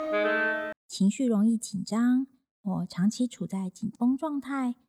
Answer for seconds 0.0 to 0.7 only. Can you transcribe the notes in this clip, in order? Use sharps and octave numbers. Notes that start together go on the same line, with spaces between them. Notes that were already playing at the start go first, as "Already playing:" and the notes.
Already playing: D#4 D#5
G#3
A3